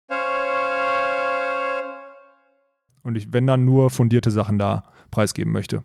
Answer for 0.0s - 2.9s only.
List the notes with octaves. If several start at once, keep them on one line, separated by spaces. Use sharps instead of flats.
C#4 C5 C#5 F5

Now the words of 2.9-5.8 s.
Und ich, wenn dann nur fundierte Sachen da preisgeben möchte.